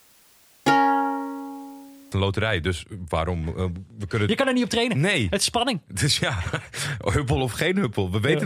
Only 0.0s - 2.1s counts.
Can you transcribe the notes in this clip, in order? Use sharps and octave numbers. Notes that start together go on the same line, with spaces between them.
C#4 A#4